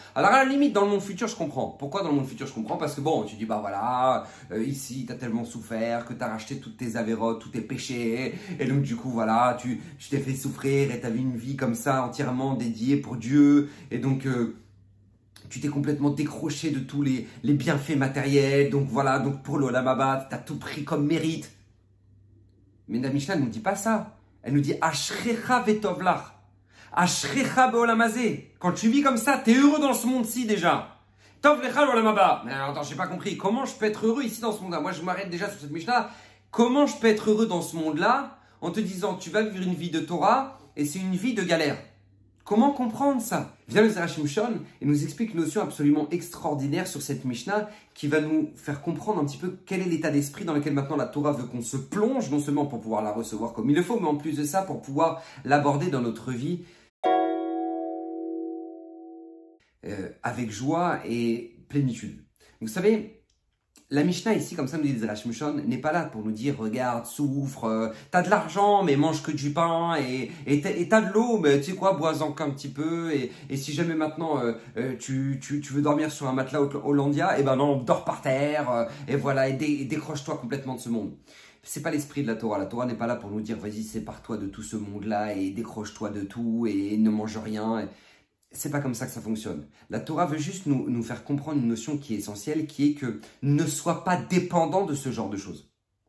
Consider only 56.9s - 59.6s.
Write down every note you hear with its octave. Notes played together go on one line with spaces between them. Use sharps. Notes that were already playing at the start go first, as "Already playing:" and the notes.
E4 F#4 A#4 C#5 E5 F#5